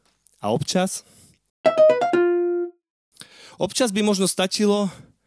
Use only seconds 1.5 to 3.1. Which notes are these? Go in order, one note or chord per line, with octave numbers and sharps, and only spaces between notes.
E5
D#5
B4
F5
F4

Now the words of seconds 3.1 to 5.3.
Občas by možno stačilo